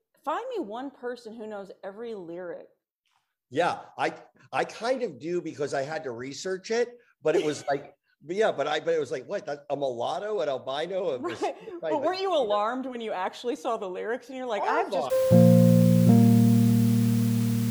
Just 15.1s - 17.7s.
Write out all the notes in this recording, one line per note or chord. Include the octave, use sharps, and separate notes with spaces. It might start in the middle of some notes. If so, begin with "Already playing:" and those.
Already playing: C5
A#2 F3 A#3
A#2 G3 A#3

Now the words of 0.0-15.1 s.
find me one person who knows every lyric. Yeah, I I kind of do because I had to research it, but it was like. But yeah, but I but it was like what that, a mulatto, an albino, right. but weren't you alarmed when you actually saw the lyrics and you're like i've just